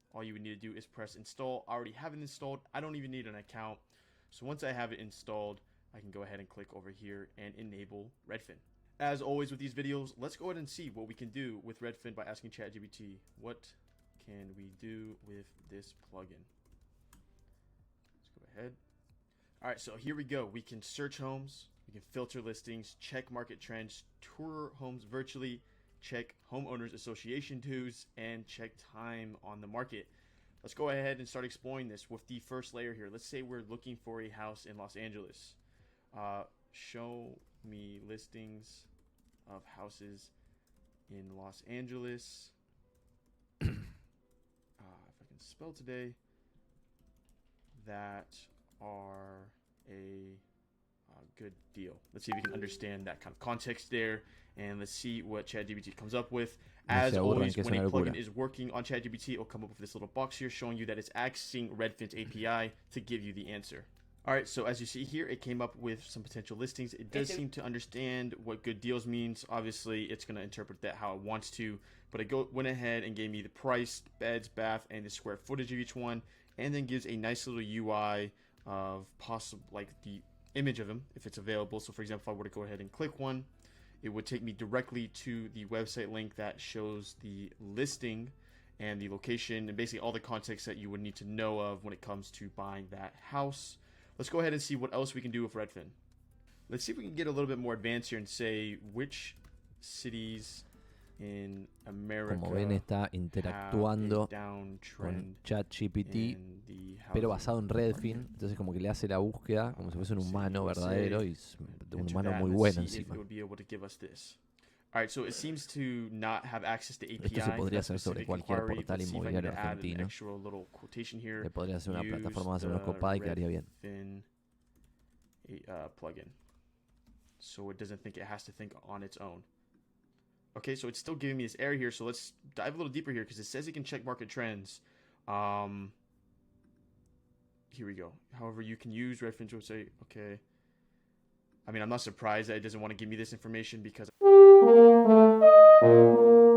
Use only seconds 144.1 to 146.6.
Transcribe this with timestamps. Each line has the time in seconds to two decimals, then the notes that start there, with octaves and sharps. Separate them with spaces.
144.23 G4
144.63 A#3
145.05 A3
145.42 D#5
145.82 A#2
146.13 A#3